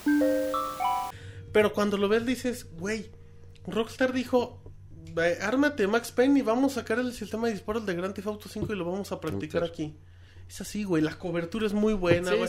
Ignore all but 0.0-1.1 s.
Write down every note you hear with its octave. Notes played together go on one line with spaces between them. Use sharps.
D4 G6
C5 D#5
C#6 D6 E6
F#5 G5 B5